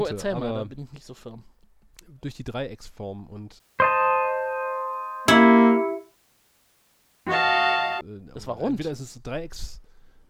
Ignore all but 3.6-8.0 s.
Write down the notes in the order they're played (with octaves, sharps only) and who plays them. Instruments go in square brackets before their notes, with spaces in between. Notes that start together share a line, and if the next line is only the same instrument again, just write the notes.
[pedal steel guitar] C5 D#5 A5
[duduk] A#3 [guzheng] E4 [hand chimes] G4 C#7
[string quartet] F#4 D#5 F5 A5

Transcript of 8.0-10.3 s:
äh, Das war rund. Entweder ist es Dreiecks-